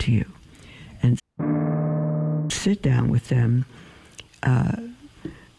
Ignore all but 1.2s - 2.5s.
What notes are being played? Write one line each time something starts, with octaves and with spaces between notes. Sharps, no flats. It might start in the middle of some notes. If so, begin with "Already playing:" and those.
D#3 A#3 C4 D4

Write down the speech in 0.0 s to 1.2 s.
to you. And